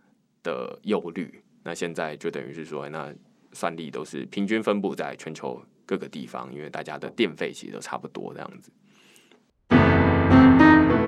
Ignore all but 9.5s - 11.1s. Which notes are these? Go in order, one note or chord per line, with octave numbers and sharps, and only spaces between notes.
F#1 E2 C3 E3 A3 B3
F#1 E2 C3 E3 A3 C4
D#4
B2 A3 E4 B4